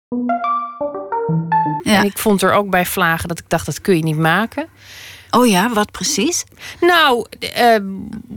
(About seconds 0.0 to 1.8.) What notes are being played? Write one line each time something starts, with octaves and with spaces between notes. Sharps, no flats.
B3
F5
D6
D4
G4
A#4
E3
A5
D#3